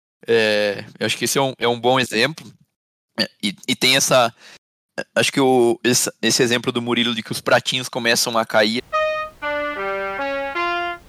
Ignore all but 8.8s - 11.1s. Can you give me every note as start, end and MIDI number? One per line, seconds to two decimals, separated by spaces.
8.93 9.23 75
9.42 9.73 62
9.76 10.16 55
10.17 10.49 61
10.54 10.89 65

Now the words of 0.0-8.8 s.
É, acho que esse é um, é um bom exemplo. E, e tem essa. Acho que o, esse, esse, exemplo do Murilo de que os pratinhos começam a cair,